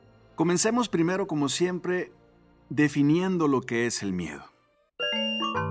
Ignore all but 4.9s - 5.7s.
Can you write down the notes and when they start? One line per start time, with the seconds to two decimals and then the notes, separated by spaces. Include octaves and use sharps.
5.00 B4 D5 F7
5.13 A3 C#5
5.40 E4 C#6 D6
5.55 G2 D#3 B4 A5 C6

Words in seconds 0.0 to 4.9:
Comencemos primero, como siempre, definiendo lo que es el miedo.